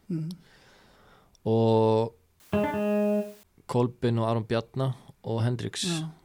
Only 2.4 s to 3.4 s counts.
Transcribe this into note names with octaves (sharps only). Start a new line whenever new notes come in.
G#3
D4
G#3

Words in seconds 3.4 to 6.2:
Kolbin og Aron Bjarnar og Hendriks já,